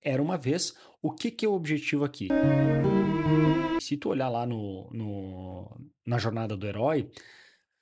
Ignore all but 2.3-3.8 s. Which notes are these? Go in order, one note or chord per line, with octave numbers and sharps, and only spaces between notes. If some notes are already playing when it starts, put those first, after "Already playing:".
Already playing: C#4 D#4
C#3
A#3
G3 E4
D#3
D#3
C4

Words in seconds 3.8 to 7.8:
Se tu olhar lá no, no, na jornada do herói,